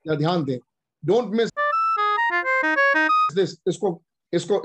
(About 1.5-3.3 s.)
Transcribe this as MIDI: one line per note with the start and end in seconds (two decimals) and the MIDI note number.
1.57 1.69 74
1.72 1.97 88
1.98 2.14 68
2.17 2.30 82
2.31 2.40 65
2.45 2.61 72
2.63 2.73 63
2.77 2.91 73
2.95 3.08 63
3.09 3.26 87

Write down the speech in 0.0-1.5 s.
या ध्यान दें। डोंट मिस